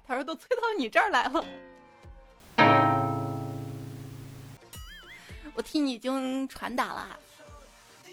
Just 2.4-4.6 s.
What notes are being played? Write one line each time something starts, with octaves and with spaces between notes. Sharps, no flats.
A2 C#3 C4 D#4 G5